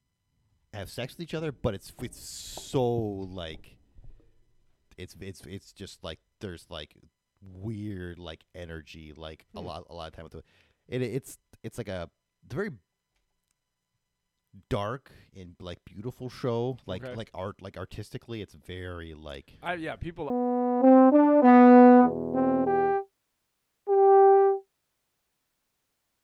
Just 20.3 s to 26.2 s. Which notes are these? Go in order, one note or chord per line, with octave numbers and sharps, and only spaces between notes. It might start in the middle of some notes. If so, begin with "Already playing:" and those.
Already playing: B3
C4
D4
B3
E2 B2
C4
G4
G4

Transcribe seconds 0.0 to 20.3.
have sex with each other, but it's it's so like it's it's it's just like there's like weird like energy like a lot a lot of time with it. it it's it's like a it's a very dark and like beautiful show like Okay. like art like artistically it's very like I, yeah, people.